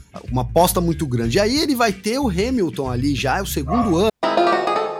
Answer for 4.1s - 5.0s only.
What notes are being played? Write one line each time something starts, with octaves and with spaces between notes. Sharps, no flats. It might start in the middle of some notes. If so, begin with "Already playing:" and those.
D#3 G#3 C4 E4
F4
G4
F#4
G#4
A4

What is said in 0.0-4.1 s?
Uma aposta muito grande. E aí ele vai ter o Hamilton ali já, é o segundo ah.